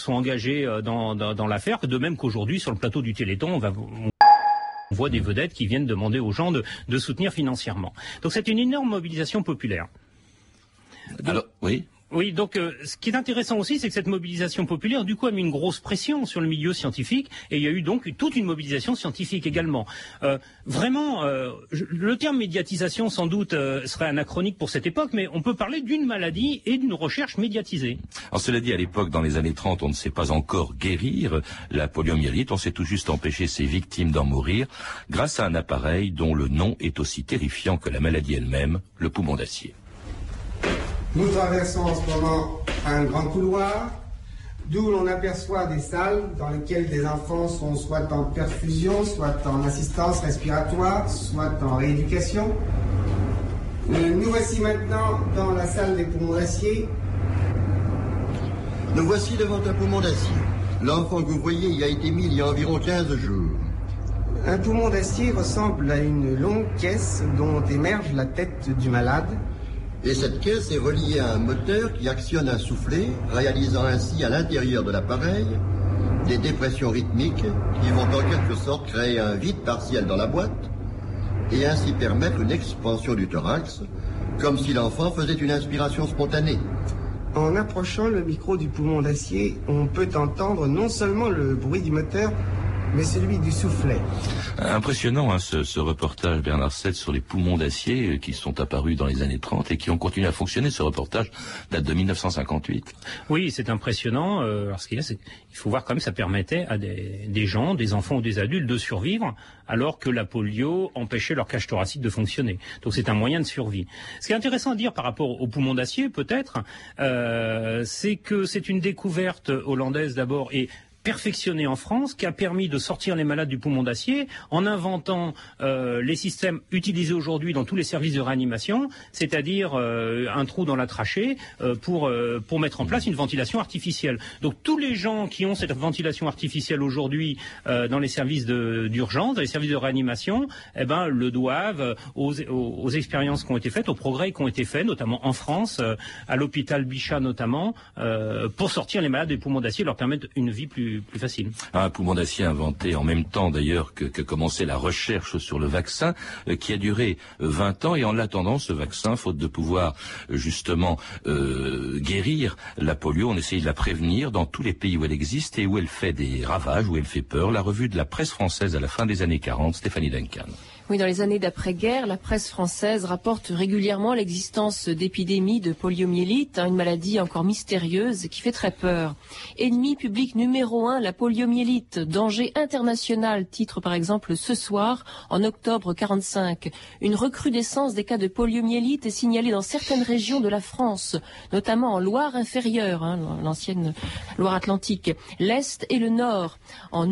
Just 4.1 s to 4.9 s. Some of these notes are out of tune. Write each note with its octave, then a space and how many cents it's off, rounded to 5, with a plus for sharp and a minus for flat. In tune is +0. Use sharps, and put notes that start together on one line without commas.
G#5 +0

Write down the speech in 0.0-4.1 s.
sont engagées dans, dans, l'affaire, de même qu'aujourd'hui sur le plateau du Téléthon, on,